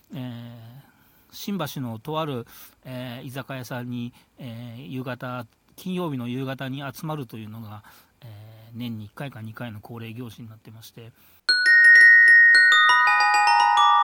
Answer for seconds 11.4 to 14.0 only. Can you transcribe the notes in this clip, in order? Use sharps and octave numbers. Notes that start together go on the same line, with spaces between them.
F#6
A#6
A#6
B6
A#6
A#6
F#6
D#6
B5
G#5
G#5
G#5
A#5
B5
D6